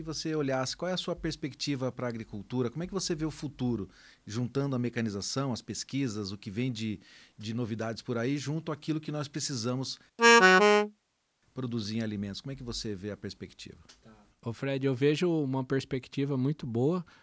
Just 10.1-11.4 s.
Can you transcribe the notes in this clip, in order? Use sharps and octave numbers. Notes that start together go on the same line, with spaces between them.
A#3
F#3
G#3